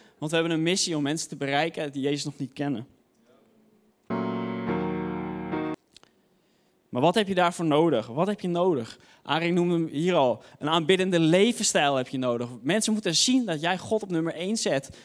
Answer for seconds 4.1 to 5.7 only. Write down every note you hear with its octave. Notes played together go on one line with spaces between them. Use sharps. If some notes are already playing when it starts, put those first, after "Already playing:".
Already playing: A#2 F#3 A3 C#4
D#2 D#3 F#3 A#3
D#3 A#3 D#4 F#4